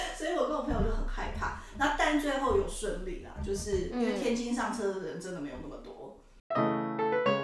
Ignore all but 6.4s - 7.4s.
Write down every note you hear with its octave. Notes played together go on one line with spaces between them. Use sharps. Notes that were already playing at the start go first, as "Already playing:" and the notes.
E5
C#3 E3 A3 D#5
A4
B4
C#3 G#3 C#5